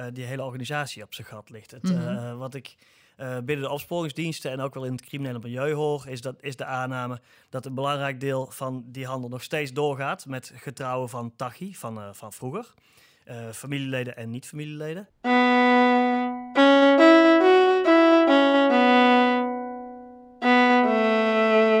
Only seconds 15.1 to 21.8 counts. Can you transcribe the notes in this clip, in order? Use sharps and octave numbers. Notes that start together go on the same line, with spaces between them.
B3
C#4
E4
F#4
E4
C#4
B3
B3
A3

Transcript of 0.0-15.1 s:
Uh, die hele organisatie op zijn gat ligt. Het, mm -hmm. wat ik binnen de opsporingsdiensten en ook wel in het criminele milieu hoor... Is, dat, is de aanname dat een belangrijk deel van die handel nog steeds doorgaat... met getrouwen van Taghi, van, van vroeger... Uh, familieleden en niet-familieleden.